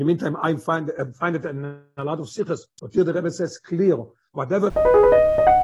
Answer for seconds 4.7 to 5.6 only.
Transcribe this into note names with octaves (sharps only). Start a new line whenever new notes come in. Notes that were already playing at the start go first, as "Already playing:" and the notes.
D#5
B4
G#4
B4
D#5
D#5
F#5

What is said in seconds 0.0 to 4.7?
the meantime, I find, I find it in a lot of sikhs, but here the Rebbe says clear, whatever